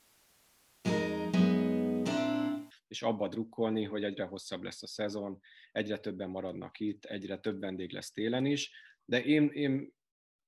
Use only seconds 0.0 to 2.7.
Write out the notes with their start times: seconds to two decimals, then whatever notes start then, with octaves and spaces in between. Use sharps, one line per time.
0.85 F2 G#3 D#4 G4 A#4
1.33 F#2 G#3 B3 D#4
2.05 A#2 C4 D4 E4 C5